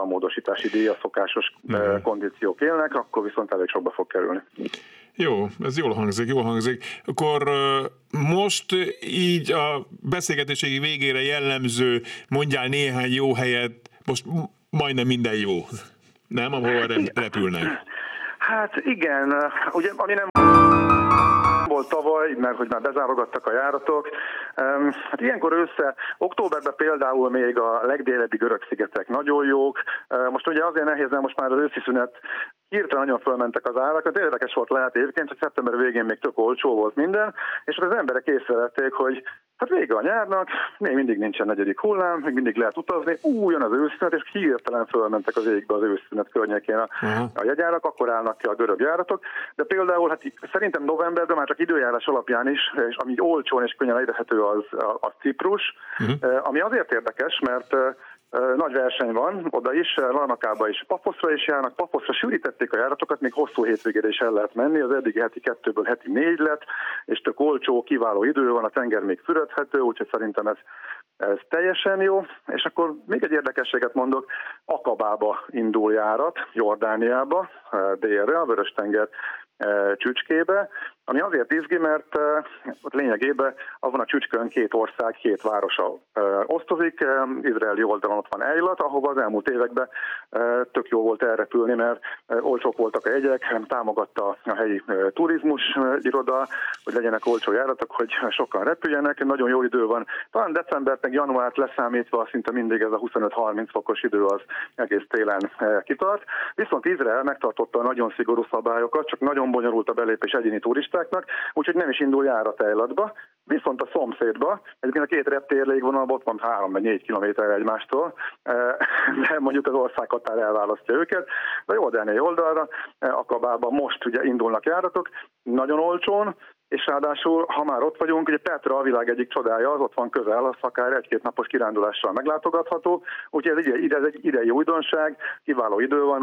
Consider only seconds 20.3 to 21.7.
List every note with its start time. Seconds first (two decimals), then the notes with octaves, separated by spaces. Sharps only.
20.35 G2 E3 A3 D4 D6
20.54 D6
20.72 D#6
20.90 D#6
21.11 C#6
21.18 D6
21.44 C#6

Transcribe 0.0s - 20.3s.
módosítási díj, a szokásos e, kondíciók élnek, akkor viszont elég sokba fog kerülni. Jó, ez jól hangzik, jól hangzik. Akkor most így a beszélgetéségi végére jellemző, mondjál néhány jó helyet, most majdnem minden jó. Nem, ahol repülnek. Hát igen, ugye ami nem